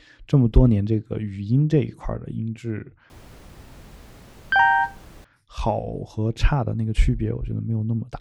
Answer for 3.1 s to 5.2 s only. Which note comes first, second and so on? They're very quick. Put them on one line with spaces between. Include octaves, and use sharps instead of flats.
G6 G5 A#5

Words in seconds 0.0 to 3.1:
这么多年，这个语音这一块的音质